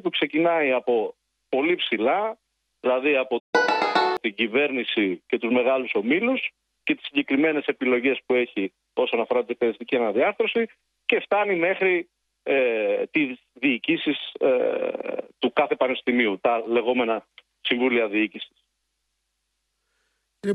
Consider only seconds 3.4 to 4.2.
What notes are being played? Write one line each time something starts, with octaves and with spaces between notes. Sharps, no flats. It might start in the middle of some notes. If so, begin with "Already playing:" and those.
B4
A4
G#4
F#4 A4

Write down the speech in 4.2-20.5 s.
την κυβέρνηση και τους μεγάλους ομίλους και τις συγκεκριμένες επιλογές που έχει όσον αφορά την εκπαιδευτική αναδιάρθρωση και φτάνει μέχρι ε, τις διοικήσεις ε, του κάθε πανεπιστημίου, τα λεγόμενα συμβούλια διοίκησης. Κύριε